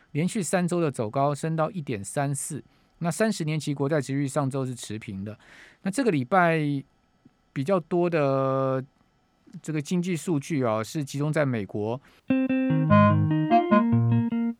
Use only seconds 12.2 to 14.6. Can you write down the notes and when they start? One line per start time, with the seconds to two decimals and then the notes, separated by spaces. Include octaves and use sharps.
12.30 C4
12.49 C4
12.70 D#3
12.90 G#2 G#3
13.10 D#3
13.31 D#4
13.51 A#3 F4
13.71 G#3 A#3
13.92 A#2
14.12 A#3
14.32 A#3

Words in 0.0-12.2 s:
连续三周的走高，升到一点三四。那三十年期国债殖率上周是持平的。那这个礼拜比较多的这个经济数据啊，是集中在美国，